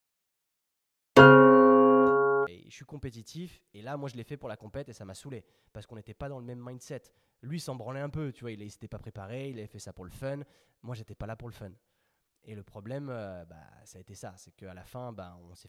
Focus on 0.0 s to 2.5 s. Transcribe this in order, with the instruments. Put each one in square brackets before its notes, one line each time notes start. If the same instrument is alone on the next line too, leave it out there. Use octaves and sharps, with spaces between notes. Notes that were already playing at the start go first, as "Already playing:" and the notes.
[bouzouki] C#3 [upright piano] C4 F6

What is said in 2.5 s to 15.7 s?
Et je suis compétitif et là, moi, je l'ai fait pour la compète et ça m'a saoulé parce qu'on n'était pas dans le même mindset. Lui s'en branlait un peu, tu vois. Il s'était pas préparé, il avait fait ça pour le fun. Moi, j'étais pas là pour le fun. Et le problème, bah, ça a été ça, c'est qu'à la fin, bah, on s'est